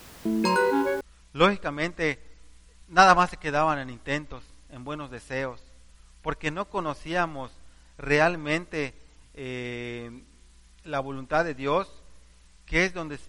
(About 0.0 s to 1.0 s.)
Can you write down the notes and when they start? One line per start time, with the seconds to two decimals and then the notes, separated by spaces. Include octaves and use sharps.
0.25 A3 E4
0.44 F#3 F#4 B4 A#5 C6
0.56 G4 B4 F#6
0.72 C#4
0.86 C#5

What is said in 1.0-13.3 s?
lógicamente nada más se quedaban en intentos, en buenos deseos, porque no conocíamos realmente eh, la voluntad de Dios, que es donde